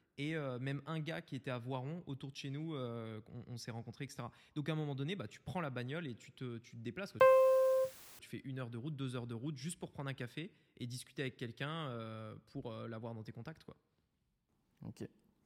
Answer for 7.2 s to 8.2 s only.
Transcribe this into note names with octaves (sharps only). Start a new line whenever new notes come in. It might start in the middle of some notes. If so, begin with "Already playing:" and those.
C5